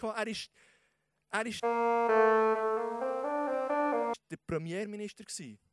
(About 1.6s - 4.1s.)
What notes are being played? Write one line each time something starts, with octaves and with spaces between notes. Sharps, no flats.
A#3
A3
A3
A#3
C4
D4
C4
D4
A#3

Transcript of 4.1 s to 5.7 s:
der Premierminister